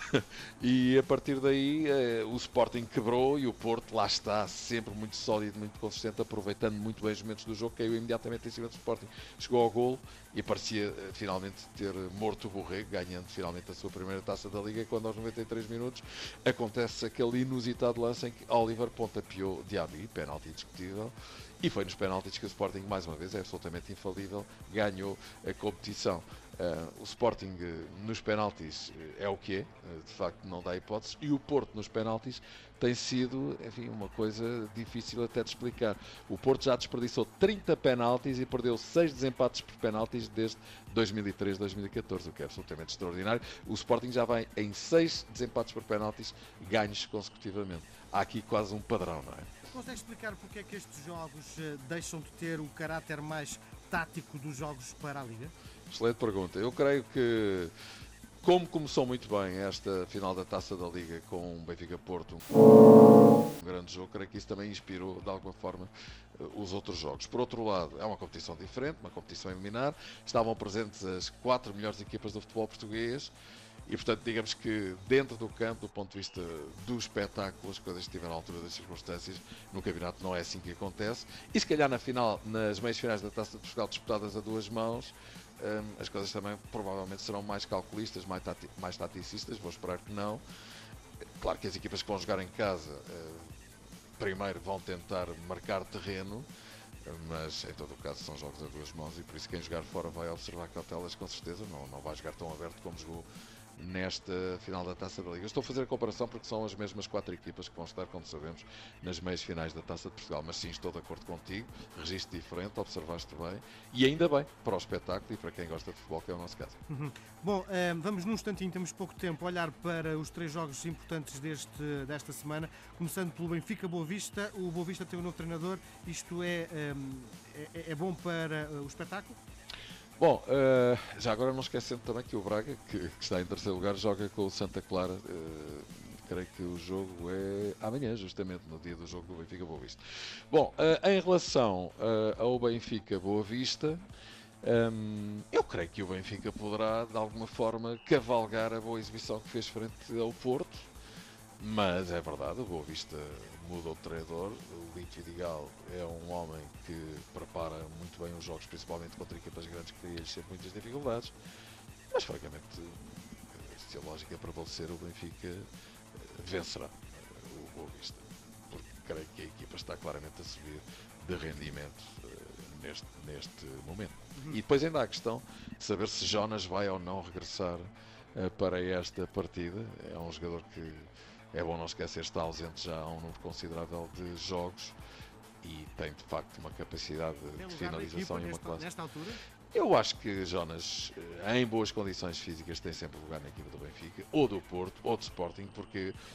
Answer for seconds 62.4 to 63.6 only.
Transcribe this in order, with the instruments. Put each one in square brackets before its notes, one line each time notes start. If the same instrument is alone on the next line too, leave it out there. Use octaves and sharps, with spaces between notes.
[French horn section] A#2 D3 E3 A3 A#3 C#4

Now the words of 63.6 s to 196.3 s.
grande jogo, creio que isso também inspirou, de alguma forma, eh, os outros jogos. Por outro lado, é uma competição diferente, uma competição eliminar. Estavam presentes as quatro melhores equipas do futebol português. E portanto, digamos que dentro do campo, do ponto de vista do espetáculo, as coisas estiveram à altura das circunstâncias. No campeonato não é assim que acontece. E se calhar na final, nas meias finais da Taça de Portugal disputadas a duas mãos, hum, as coisas também provavelmente serão mais calculistas, mais, tati mais taticistas. Vou esperar que não. Claro que as equipas que vão jogar em casa hum, primeiro vão tentar marcar terreno mas em todo o caso são jogos a duas mãos e por isso quem jogar fora vai observar cautelas com certeza, não, não vai jogar tão aberto como jogou nesta final da Taça da Liga. Estou a fazer a comparação porque são as mesmas quatro equipas que vão estar, como sabemos, nas meias finais da Taça de Portugal. Mas sim, estou de acordo contigo, registro diferente, observaste bem e ainda bem para o espetáculo e para quem gosta de futebol, que é o nosso caso. Uhum. Bom, um, eh, vamos num instantinho, temos pouco tempo, olhar para os três jogos importantes deste, desta semana, começando pelo Benfica Boa Vista. O Boa Vista tem um novo treinador, isto é, um, é, é bom para o espetáculo? Bom, uh, já agora não esquecendo também que o Braga, que, que, está em terceiro lugar, joga com o Santa Clara. Uh, creio que o jogo é amanhã, justamente no dia do jogo do Benfica Boa Vista. Bom, uh, em relação ao Benfica Boa Vista, um, eu creio que o Benfica poderá, de alguma forma, cavalgar a boa exibição que fez frente ao Porto mas é verdade, o Boa Vista mudou de treinador. O Lito Vidigal é um homem que prepara muito bem os jogos, principalmente contra equipas grandes que cria sempre muitas dificuldades. Mas, francamente, se a lógica prevalecer, o Benfica eh, vencerá o Boa Vista. Porque creio que a equipa está claramente a subir de rendimento eh, neste, neste momento. Uhum. E depois ainda há a questão de saber se Jonas vai ou não regressar eh, para esta partida. É um jogador que é bom não esquecer, está ausente já há um número considerável de jogos e tem de facto uma capacidade de finalização e uma classe. Nesta altura? Eu acho que Jonas, eh, em boas condições físicas, tem sempre lugar na equipa do Benfica, ou do Porto, ou do Sporting, porque